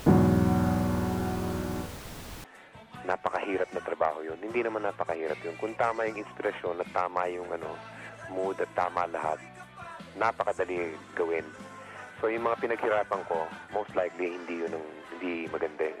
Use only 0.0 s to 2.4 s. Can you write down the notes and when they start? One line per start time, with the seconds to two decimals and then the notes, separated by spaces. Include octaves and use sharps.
0.06 E2 G#2 B2 F#3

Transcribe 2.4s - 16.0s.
napakahirap na trabaho yun. Hindi naman napakahirap yun. Kung tama yung inspirasyon at tama yung ano, mood at tama lahat, napakadali gawin. So yung mga pinaghirapan ko, most likely hindi yun ang hindi maganda.